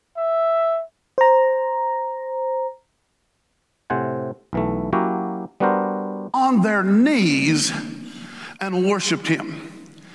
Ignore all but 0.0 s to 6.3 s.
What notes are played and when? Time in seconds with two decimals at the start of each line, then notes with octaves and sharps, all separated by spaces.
0.17 E5
1.18 C5 A#5
3.90 A2 C3 C5 F#5 G#5
4.53 B1 E3 A3
4.93 F#3 A#3 C#4 E4 F#4 G4
5.60 G3 B3 D4 F#4 A#4 C5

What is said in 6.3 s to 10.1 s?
on their knees and worshiped him.